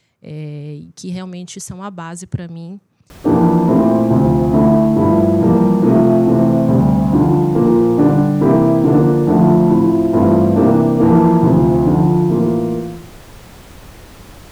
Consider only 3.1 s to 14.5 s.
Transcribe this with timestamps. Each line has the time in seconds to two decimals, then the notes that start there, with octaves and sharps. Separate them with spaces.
3.24 F2 E3 A#3 D4 G4
3.67 A#2 A3 C4 E4 G4
4.10 D2 C3 F3 C4
4.53 D3 A3 E4
4.96 G2 F3 A3 E4 G4
5.39 F2 E3 G3 A#3
5.82 C3 F3 A3
6.26 C3 E3 A3 C4
6.68 D2 C3 G3
7.12 F2 D3 G3 D4 F4
7.55 A#2 F3 A#3
7.98 D3 G3 D4
8.40 C3 E3 A#3 E4 G4
8.84 D3 F3 A#3 D4
9.27 F2 D3 F3 A3
9.69 A2 F3 C4 E4
10.13 G2 E3 A3 C4 F4
10.56 C3 E3 A#3 D4 G4
10.99 F2 E3 A#3
11.42 D2 C3 F3
11.85 F2 D3 F3
12.28 A2 E3 A#3 F4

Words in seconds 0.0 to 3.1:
é, que realmente são a base para mim.